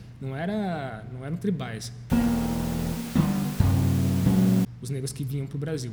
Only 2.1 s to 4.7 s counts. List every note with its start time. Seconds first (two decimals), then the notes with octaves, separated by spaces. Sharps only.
2.11 E1 E2 A#3
3.15 D3 F#3 G3 B3
3.60 F#2 C3
4.25 A#2 F#3 G#3 C#4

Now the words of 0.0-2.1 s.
Não era, não eram tribais